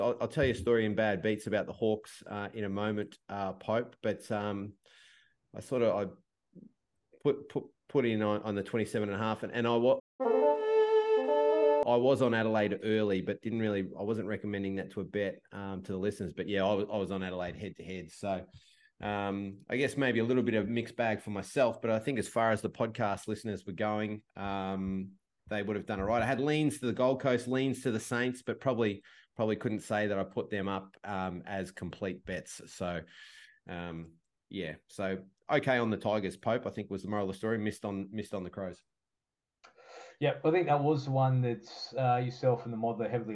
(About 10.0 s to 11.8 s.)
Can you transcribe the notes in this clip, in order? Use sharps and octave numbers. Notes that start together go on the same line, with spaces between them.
C4
A#3 A4
C4
D4
A4
C4
D4 A4
D#4
D4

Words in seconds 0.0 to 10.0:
I'll, I'll, tell you a story in bad beats about the Hawks uh, in a moment, Pope, but. I sort of I put put put in on, on the 27 and a half and, and I, w-